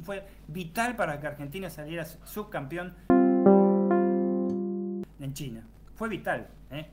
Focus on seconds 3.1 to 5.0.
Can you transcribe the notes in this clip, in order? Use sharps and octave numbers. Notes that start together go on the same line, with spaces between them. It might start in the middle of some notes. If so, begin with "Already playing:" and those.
Already playing: G3 C4 F4
G3
F4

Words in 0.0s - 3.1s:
fue vital para que Argentina saliera subcampeón